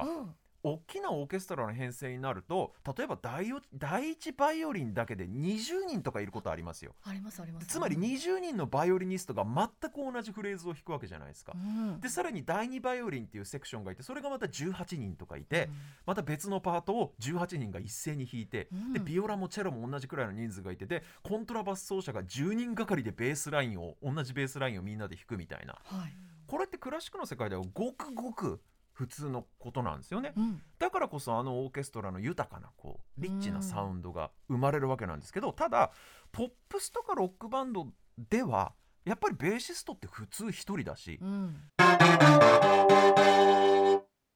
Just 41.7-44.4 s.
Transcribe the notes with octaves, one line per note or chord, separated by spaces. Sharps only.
F3 F4
E3 E4
D3 D4
A2 A3
G2 G3
G2 G3
G2 G3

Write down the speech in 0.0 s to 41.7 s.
うん大きなオーケストラの編成になると例えば第一第一バイオリンだけで20人とかいることありますよ。ありますあります。つまり20人のバイオリニストが全く同じフレーズを弾くわけじゃないですか。う。ん。でさらに第2バイオリンっていうセクションがいてそれがまた18人とかいて、また別のパートを18人が一斉に弾いて、うん。でビオラもチェロも同じくらいの人数がいてでコントラバス奏者が10人がかりでベースラインを同じベースラインをみんなで弾くみたいな。はい。これってクラシックの世界ではごくごく普通のことなんですよね。うん。だからこそあのオーケストラの豊かなこうリッチなサウンドが生まれるわけなんですけどただ ポップスとかロックバンドではやっぱりベーシストって普通1人だしうん。